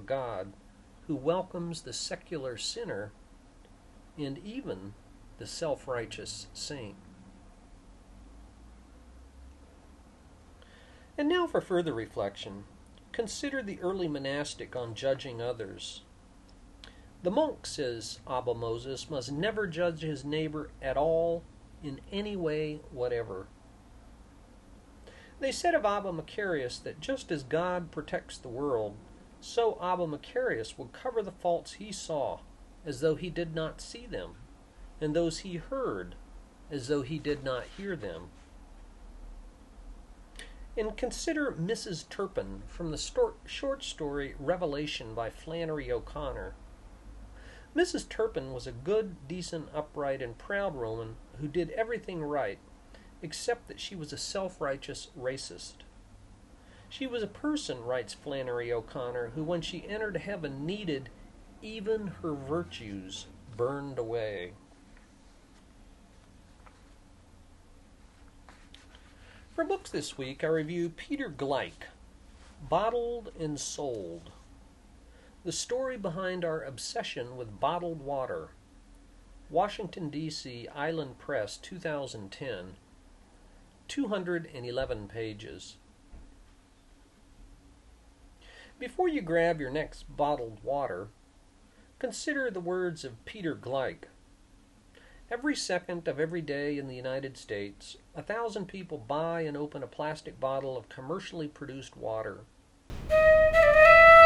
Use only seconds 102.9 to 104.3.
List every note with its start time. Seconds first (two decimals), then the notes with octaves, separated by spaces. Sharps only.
103.10 D#5
103.53 E5
103.63 D5
103.74 D#5
103.85 E5